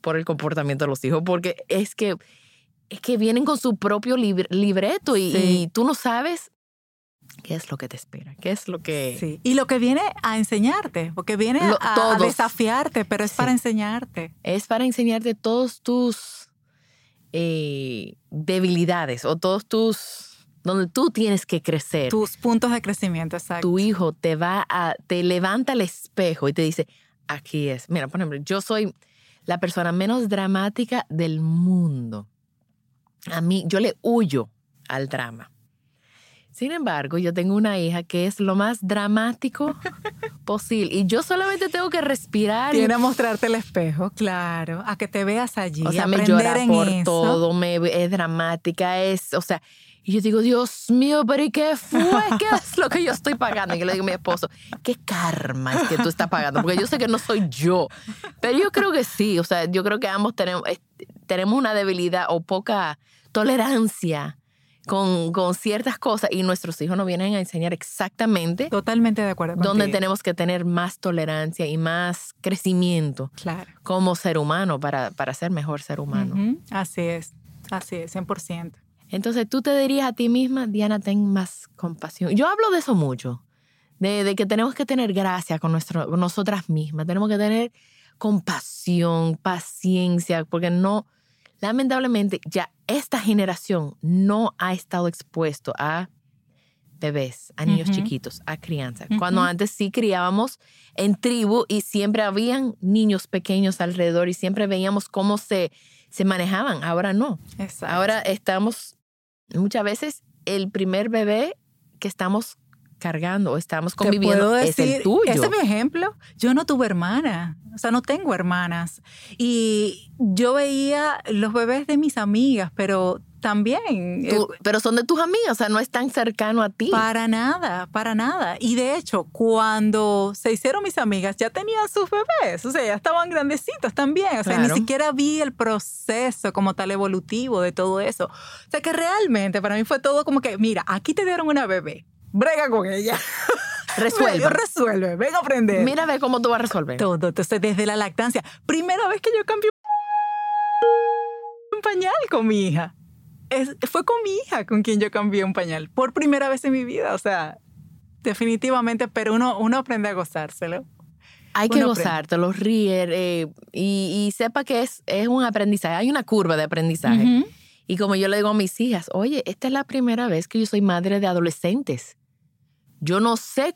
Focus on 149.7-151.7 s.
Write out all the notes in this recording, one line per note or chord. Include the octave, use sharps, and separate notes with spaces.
G#5
A#4